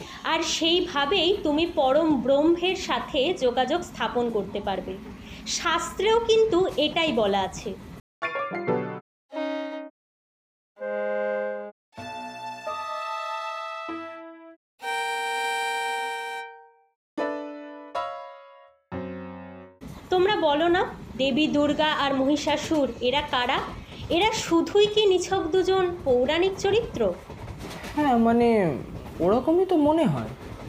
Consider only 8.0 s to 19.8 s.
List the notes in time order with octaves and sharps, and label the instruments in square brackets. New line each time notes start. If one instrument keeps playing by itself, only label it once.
[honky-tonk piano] C#6 F6 A6 C7 D7 D#7
C#5 D6
G3 F4 C7
B2 D3 F#3 G4 A4 B4
[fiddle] C#4 D#4
[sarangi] G#3 [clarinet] C5
[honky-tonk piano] B1 [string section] A5
[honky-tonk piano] D#5 D6 [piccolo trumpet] E5 [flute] D#6
[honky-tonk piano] E4
[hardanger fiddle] A#4 G5
[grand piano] D4 A4 B4 D5 E5
C#5 D#5 F5 B5 E6
F#2 C4